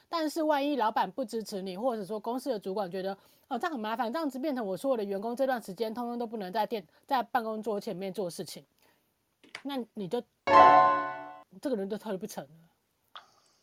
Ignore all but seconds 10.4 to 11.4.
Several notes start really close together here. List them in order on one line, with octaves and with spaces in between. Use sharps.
C#5 A5 C6 E5 F#5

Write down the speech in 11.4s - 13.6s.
这个人就推不成了。